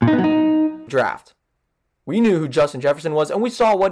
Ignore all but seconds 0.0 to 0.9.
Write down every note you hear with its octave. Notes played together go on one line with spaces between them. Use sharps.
A#2
D#4
B3
F#3
D#4